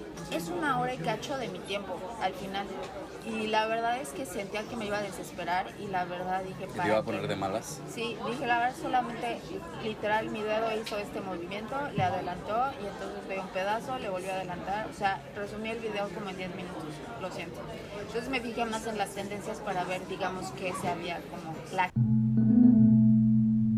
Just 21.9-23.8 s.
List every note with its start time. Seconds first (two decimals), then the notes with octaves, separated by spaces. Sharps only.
21.96 B2 A3
22.24 B2
22.37 A3
22.50 B2 B3
22.63 A3
22.78 B2
23.07 B2
23.34 B2
23.61 A2